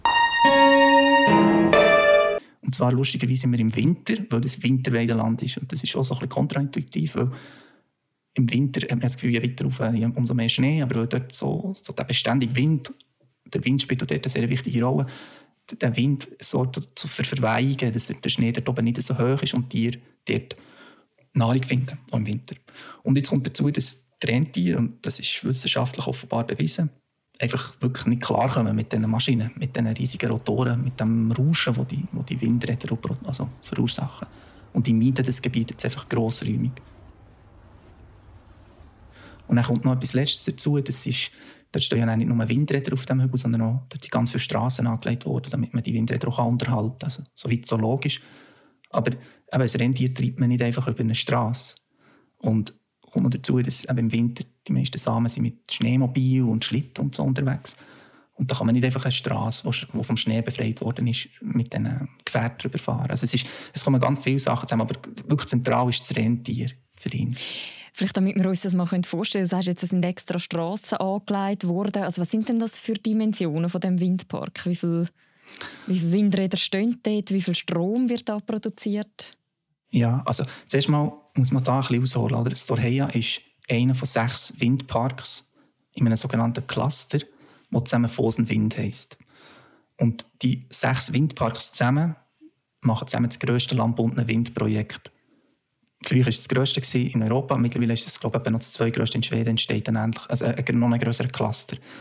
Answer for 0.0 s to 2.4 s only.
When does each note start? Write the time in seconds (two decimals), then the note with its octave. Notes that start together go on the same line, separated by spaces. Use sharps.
0.05 A#5
0.45 C#4
1.27 F2 E3 G#3
1.73 G#4 A#4 D5 E5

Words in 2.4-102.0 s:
und zwar lustigerweise immer im Winter, weil das Winterweideland ist und das ist auch so ein bisschen kontraintuitiv, weil im Winter hat man das Gefühl, je weiter rauf, umso mehr Schnee, aber dort so, so der beständige Wind, der Wind spielt dort eine sehr wichtige Rolle, der Wind sorgt für Verweihungen, dass der Schnee dort oben nicht so hoch ist und die Tiere dort Nahrung finden, auch im Winter. Und jetzt kommt dazu, dass die Rentiere, und das ist wissenschaftlich offenbar bewiesen, einfach wirklich nicht klarkommen mit diesen Maschinen, mit diesen riesigen Rotoren, mit dem Rauschen, das die, die Windräder also verursachen. Und die meiden das Gebiet jetzt einfach grossräumig. Und dann kommt noch etwas Letztes dazu, das ist, dort stehen ja nicht nur Windräder auf dem Hügel, sondern auch dort sind ganz viele Straßen angelegt worden, damit man die Windräder auch unterhalten kann. Also, soweit so logisch. Aber eben, ein Rentier treibt man nicht einfach über eine Straße. Und kommt noch dazu, dass eben im Winter die meisten Samen sind mit Schneemobil und Schlitten und so unterwegs. Und da kann man nicht einfach eine Straße, die vom Schnee befreit worden ist, mit diesen Gefährten drüber fahren. Also es, ist, es kommen ganz viele Sachen zusammen, aber wirklich zentral ist das Rentier für ihn. Vielleicht damit wir uns das mal vorstellen können, du sagst jetzt, es sind extra Straßen angelegt worden. Also was sind denn das für Dimensionen von dem Windpark? Wie viele wie viel Windräder stehen dort? Wie viel Strom wird da produziert? Ja, also zuerst mal muss man da ein bisschen ausholen. Oder? Storheia ist einer von sechs Windparks in einem sogenannten Cluster, das zusammen Fosen Wind heisst. Und die sechs Windparks zusammen machen zusammen das grösste landbundene Windprojekt. Früher war es das grösste in Europa, mittlerweile ist es glaube ich, noch das zweitgrößte in Schweden, entsteht dann endlich, also ein, noch ein grösserer Cluster.